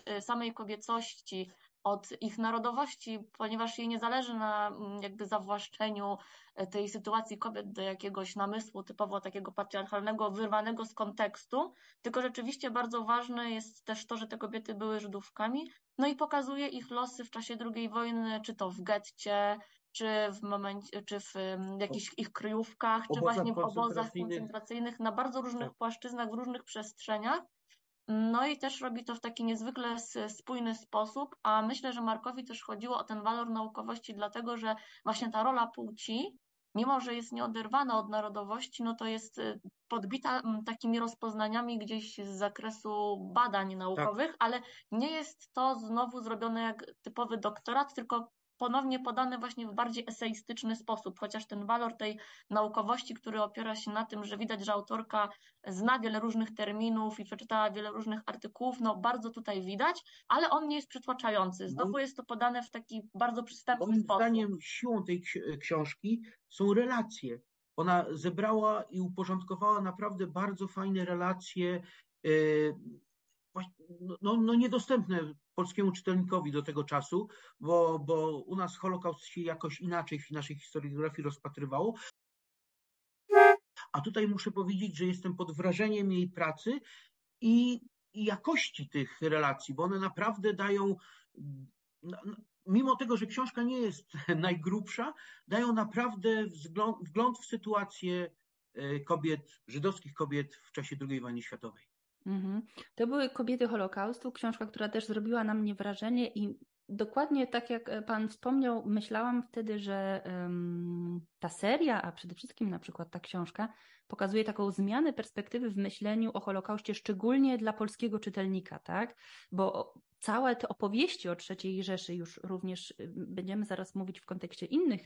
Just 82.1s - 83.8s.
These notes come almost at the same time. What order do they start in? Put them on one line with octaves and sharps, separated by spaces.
G#4 G4 F5 A#5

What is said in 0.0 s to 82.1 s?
y, samej kobiecości od ich narodowości, ponieważ jej nie zależy na mm, jakby zawłaszczeniu e, tej sytuacji kobiet do jakiegoś namysłu typowo takiego patriarchalnego, wyrwanego z kontekstu, tylko rzeczywiście bardzo ważne jest też to, że te kobiety były Żydówkami, no i pokazuje ich losy w czasie II wojny, czy to w getcie, czy w momencie, czy w jakichś ich kryjówkach, czy właśnie w obozach koncentracyjnych, na bardzo różnych tak. płaszczyznach, w różnych przestrzeniach. No i też robi to w taki niezwykle spójny sposób, a myślę, że Markowi też chodziło o ten walor naukowości, dlatego że właśnie ta rola płci, mimo że jest nieoderwana od narodowości, no to jest y, podbita takimi rozpoznaniami gdzieś z zakresu badań naukowych, tak. ale nie jest to znowu zrobione jak typowy doktorat, tylko ponownie podane właśnie w bardziej eseistyczny sposób, chociaż ten walor tej naukowości, który opiera się na tym, że widać, że autorka zna wiele różnych terminów i przeczytała wiele różnych artykułów, no bardzo tutaj widać, ale on nie jest przytłaczający. Znowu jest to podane w taki bardzo przystępny Moim sposób. Moim zdaniem siłą tej książki są relacje. Ona zebrała i uporządkowała naprawdę bardzo fajne relacje, yy, no, no niedostępne polskiemu czytelnikowi do tego czasu, bo, bo u nas Holokaust się jakoś inaczej w naszej historiografii rozpatrywało,